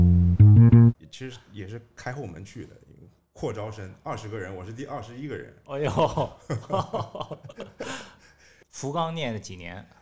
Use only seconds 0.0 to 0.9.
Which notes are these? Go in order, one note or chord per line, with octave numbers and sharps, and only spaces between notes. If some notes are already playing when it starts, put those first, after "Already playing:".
Already playing: F2
G#2
A#2
A#2